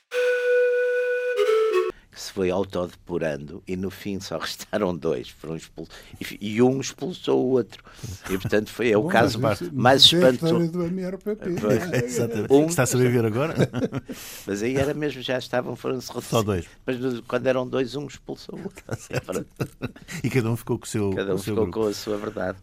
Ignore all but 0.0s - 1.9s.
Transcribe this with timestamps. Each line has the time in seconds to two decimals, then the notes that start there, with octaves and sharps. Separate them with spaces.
0.13 B4
1.37 G#4
1.45 A4
1.72 F#4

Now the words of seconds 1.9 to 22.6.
que se foi autodepurando e no fim só restaram dois, foram expulsos, e, um expulsou o outro. E portanto foi é o Bom, caso mais, mais espantoso. do MRPP. Um, Está a sobreviver agora? Mas aí era mesmo, já estavam, foram-se Só dois. Mas quando eram dois, um expulsou o outro. e cada um ficou com o seu Cada um ficou com a sua verdade.